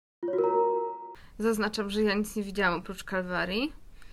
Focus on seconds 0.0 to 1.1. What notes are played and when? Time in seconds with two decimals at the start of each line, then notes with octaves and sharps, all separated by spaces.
0.23 F4
0.28 C#5
0.33 F#4
0.38 A#4
0.44 A#5